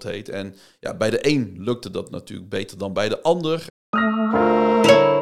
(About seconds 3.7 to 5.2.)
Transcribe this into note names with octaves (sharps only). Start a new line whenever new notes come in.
A3 D#6 F6 A#6
D2 F4 A#4 C5
D3 E4 C#5 A#5 F7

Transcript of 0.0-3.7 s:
heet. En ja, bij de een lukte dat natuurlijk beter dan bij de ander.